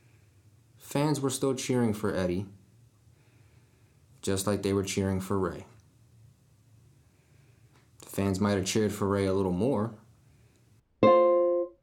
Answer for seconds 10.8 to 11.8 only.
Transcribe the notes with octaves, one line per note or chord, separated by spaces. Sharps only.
F4 C5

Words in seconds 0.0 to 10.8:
Fans were still cheering for Eddie, just like they were cheering for Rey. Fans might have cheered for Rey a little more.